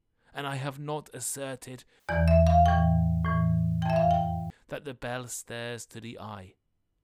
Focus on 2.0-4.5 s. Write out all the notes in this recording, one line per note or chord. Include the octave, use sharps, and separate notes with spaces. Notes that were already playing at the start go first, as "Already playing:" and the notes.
E2 E3 D5
E5
F5
A2 E3 G5
A2 E3
F2 E3 E5 G5
F5
G5